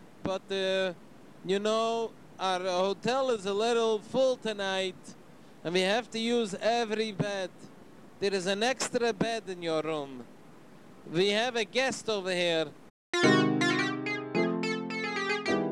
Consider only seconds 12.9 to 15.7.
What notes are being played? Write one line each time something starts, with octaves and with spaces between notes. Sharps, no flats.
F4
C3 D#3 G#3 F#4
F4
F#4
G4
G#4
F3 A3 C4 G#4
A4
A4
G#4
G4
G#4
D#3 G3 B3 E4 G4 G#4